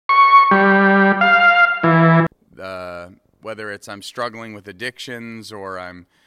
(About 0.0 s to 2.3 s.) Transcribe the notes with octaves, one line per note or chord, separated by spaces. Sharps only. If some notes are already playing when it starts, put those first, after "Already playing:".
C#6
G3
F5
E3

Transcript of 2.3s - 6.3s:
uh whether it's I'm struggling with addictions or I'm